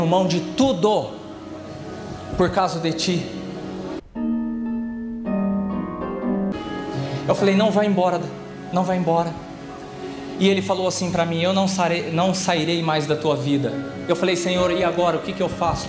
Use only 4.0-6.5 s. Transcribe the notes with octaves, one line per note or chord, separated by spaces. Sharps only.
A#3 D#4 A4
A4
E2 G3 D#5
F3 B3 D#4 A#4 C#6
G4 A4 C5 F5
G3 B3 C#4 D#4 E4 G4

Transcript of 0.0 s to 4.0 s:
mão de tudo por causa de Ti.